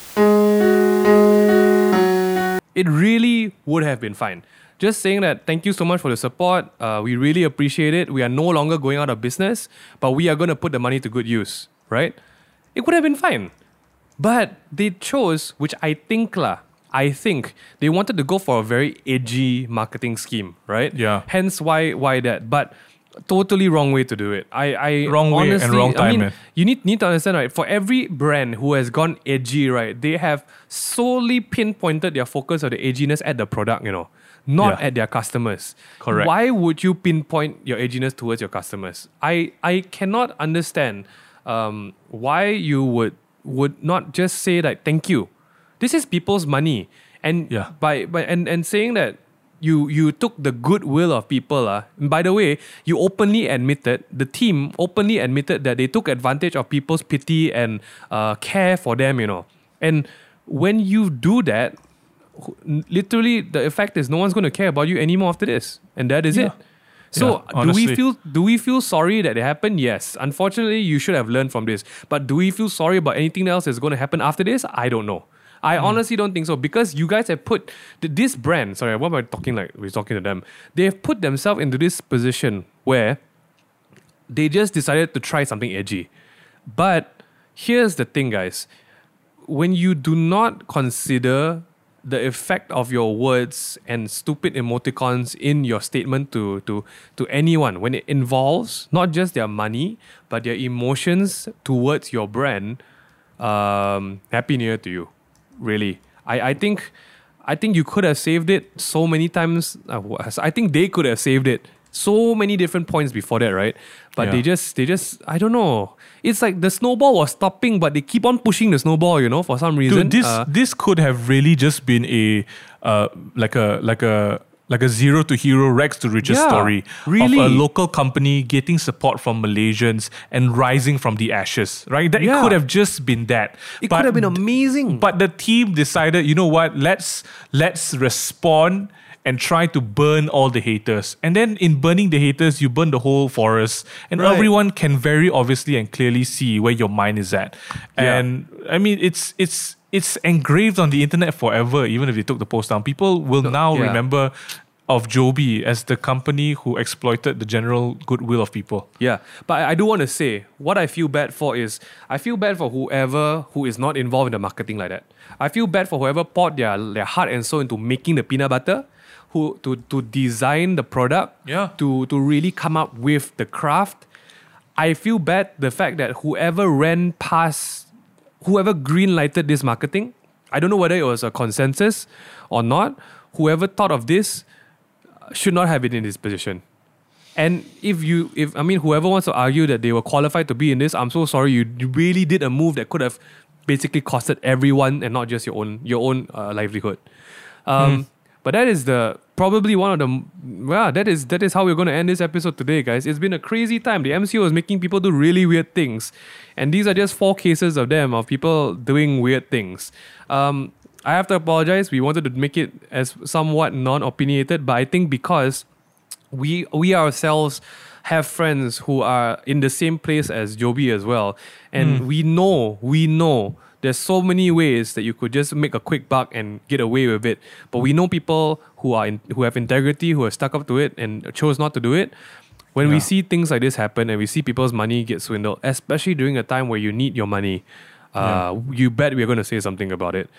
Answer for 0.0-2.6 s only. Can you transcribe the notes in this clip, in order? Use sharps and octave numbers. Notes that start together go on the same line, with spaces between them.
G#3
F#4
G#3
F#4
F#3
F#4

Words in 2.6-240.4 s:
It really would have been fine. Just saying that thank you so much for the support. Uh, we really appreciate it. We are no longer going out of business, but we are going to put the money to good use. Right? It would have been fine. But they chose, which I think lah, I think they wanted to go for a very edgy marketing scheme, right? Yeah. Hence why why that. But totally wrong way to do it. I, I Wrong way and honestly, wrong I time, mean, man. you need need to understand, right? For every brand who has gone edgy, right, they have solely pinpointed their focus of the edginess at the product, you know, not Yeah. at their customers. Correct. Why would you pinpoint your edginess towards your customers? I I cannot understand um, why you would would not just say like thank you. This is people's money, and Yeah. by by and and saying that you you took the goodwill of people. Uh, and by the way, you openly admitted the team openly admitted that they took advantage of people's pity and uh, care for them. You know, and when you do that, literally the effect is no one's going to care about you anymore after this, and that is Yeah. it. So Yeah, do we feel do we feel sorry that it happened? Yes. Unfortunately, you should have learned from this. But do we feel sorry about anything else that's going to happen after this? I don't know. I Hmm. honestly don't think so because you guys have put th- this brand. Sorry, what am I talking like? We're talking to them. They have put themselves into this position where they just decided to try something edgy. But here's the thing, guys. When you do not consider the effect of your words and stupid emoticons in your statement to, to, to anyone, when it involves not just their money, but their emotions towards your brand, um, happy new year to you. Really. I, I think I think you could have saved it so many times. Uh, I think they could have saved it so many different points before that, right? But they just, they just, I don't know. It's like the snowball was stopping, but they keep on pushing the snowball, you know, for some reason. Dude, this Uh, this could have really just been a uh, like a like a like a zero to hero, Rex to riches Yeah, story really. of a local company getting support from Malaysians and rising from the ashes. Right? That Yeah. it could have just been that. It But could have been amazing. but the team decided, you know what? Let's let's respond and try to burn all the haters. And then in burning the haters, you burn the whole forest, and Right. everyone can very obviously and clearly see where your mind is at. Yeah. And I mean, it's it's it's engraved on the internet forever. Even if they took the post down, people will now yeah. remember of Jobbie as the company who exploited the general goodwill of people. Yeah, but I I do want to say what I feel bad for is I feel bad for whoever who is not involved in the marketing like that. I feel bad for whoever poured their, their heart and soul into making the peanut butter, who to to design the product, Yeah. to to really come up with the craft. I feel bad the fact that whoever ran past, whoever green lighted this marketing, I don't know whether it was a consensus or not. Whoever thought of this should not have been in this position. And if you, if I mean, whoever wants to argue that they were qualified to be in this, I'm so sorry. You, really did a move that could have basically costed everyone and not just your own your own uh, livelihood. Um, But that is the probably one of the well, that is that is how we're going to end this episode today, guys. It's been a crazy time. The MCO is making people do really weird things, and these are just four cases of them of people doing weird things. Um, I have to apologize. We wanted to make it as somewhat non-opinionated, but I think because we we ourselves have friends who are in the same place as Jobbie as well, and we know we know there's so many ways that you could just make a quick buck and get away with it. But we know people who are in, who have integrity, who are stuck up to it, and chose not to do it. When we see things like this happen, and we see people's money get swindled, especially during a time where you need your money. Uh, You bet we're going to say something about it.